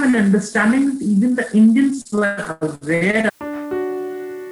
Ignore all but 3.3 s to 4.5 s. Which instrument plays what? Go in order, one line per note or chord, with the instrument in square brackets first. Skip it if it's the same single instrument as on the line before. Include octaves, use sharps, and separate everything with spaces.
[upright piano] D4
F#4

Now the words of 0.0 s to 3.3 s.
an understanding that even the Indians were aware